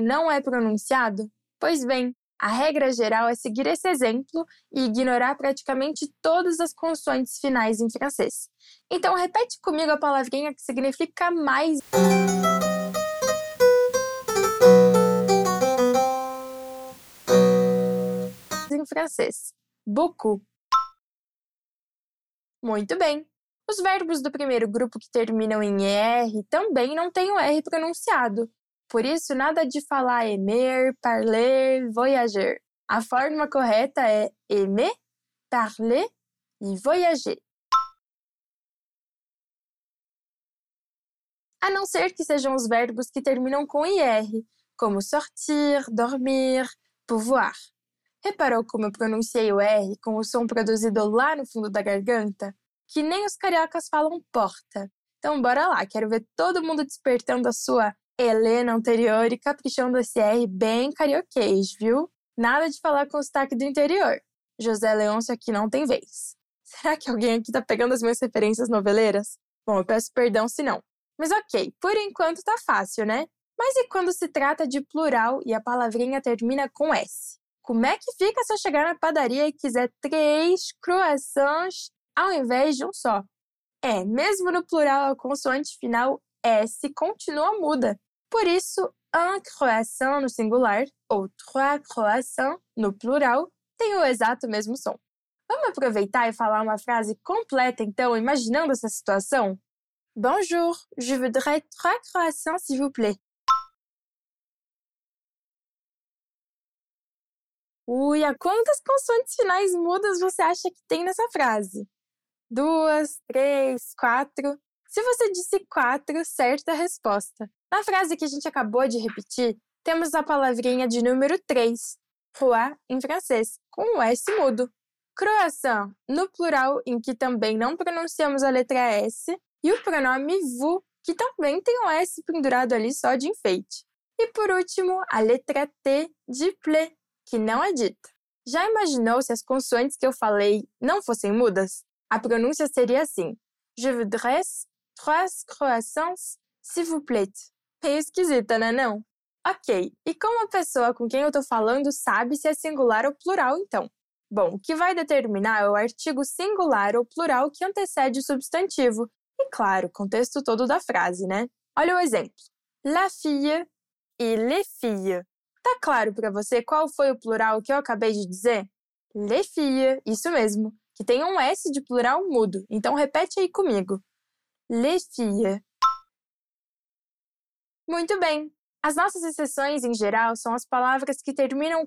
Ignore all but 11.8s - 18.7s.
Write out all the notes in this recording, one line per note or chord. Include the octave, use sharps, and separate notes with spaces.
C3 F#3 A5
A5
G5
F#5
E5
D#5
D#5
C5
D#5
B4
C5
A4
G4
A4
B2 F#3 B4
A4
G4
F#4
C4
B3
C4
B2 F#3 D#4
D#4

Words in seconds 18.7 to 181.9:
em francês. Beaucoup. Muito bem. Os verbos do primeiro grupo que terminam em R também não têm o R pronunciado. Por isso, nada de falar aimer, parler, voyager. A forma correta é aimer, parler e voyager. A não ser que sejam os verbos que terminam com IR, como sortir, dormir, pouvoir. Reparou como eu pronunciei o R com o som produzido lá no fundo da garganta? Que nem os cariocas falam porta. Então bora lá, quero ver todo mundo despertando a sua Helena anterior e caprichando esse R bem carioquês, viu? Nada de falar com o sotaque do interior. José Leôncio aqui não tem vez. Será que alguém aqui tá pegando as minhas referências noveleiras? Bom, eu peço perdão se não. Mas ok, por enquanto tá fácil, né? Mas e quando se trata de plural e a palavrinha termina com S? Como é que fica se eu chegar na padaria e quiser três croissants ao invés de um só? É, mesmo no plural a consoante final S continua muda. Por isso, un croissant no singular ou trois croissants no plural tem o exato mesmo som. Vamos aproveitar e falar uma frase completa, então, imaginando essa situação? Bonjour, je voudrais trois croissants, s'il vous plaît. Ui, a quantas consoantes finais mudas você acha que tem nessa frase? Duas, três, quatro. Se você disse quatro, certa resposta. Na frase que a gente acabou de repetir, temos a palavrinha de número 3, croix em francês, com o S mudo. Croissant, no plural, em que também não pronunciamos a letra S, e o pronome vous, que também tem um S pendurado ali só de enfeite. E por último, a letra T de ple, que não é dita. Já imaginou se as consoantes que eu falei não fossem mudas? A pronúncia seria assim: Je voudrais trois croissants, s'il vous plaît. Meio esquisita, né não? Ok, e como a pessoa com quem eu estou falando sabe se é singular ou plural, então? Bom, o que vai determinar é o artigo singular ou plural que antecede o substantivo. E claro, o contexto todo da frase, né? Olha o exemplo. La fille e les filles. Tá claro para você qual foi o plural que eu acabei de dizer? Les filles, isso mesmo, que tem um S de plural mudo. Então repete aí comigo. Les filles. Muito bem. As nossas exceções, em geral, são as palavras que terminam